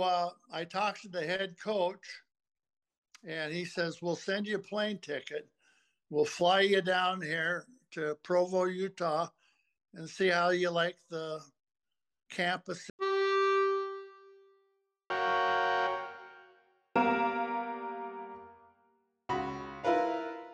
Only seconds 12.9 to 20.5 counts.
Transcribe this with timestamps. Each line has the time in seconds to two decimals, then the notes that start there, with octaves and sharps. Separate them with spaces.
13.01 G4
15.10 F#4 A#4 C#5 F5 G5
16.96 G3 A#3 B3 A#4 F5 E7
19.29 C#2 F#4 B5
19.84 E4 F4 A#4 B4 F5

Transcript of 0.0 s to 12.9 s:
uh, I talked to the head coach, and he says, We'll send you a plane ticket. We'll fly you down here to Provo, Utah, and see how you like the campus